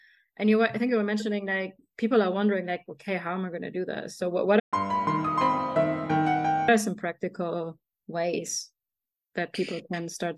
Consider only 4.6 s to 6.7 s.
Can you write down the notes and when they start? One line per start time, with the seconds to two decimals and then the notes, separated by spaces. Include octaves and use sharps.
4.73 G2 C6
4.90 B5
5.07 D#3 C6
5.24 D#6
5.38 C6
5.41 C4 B5
5.76 D#3 E5
6.10 D#3 G5
6.26 F#5
6.44 G5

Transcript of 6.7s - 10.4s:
are some practical ways that people can start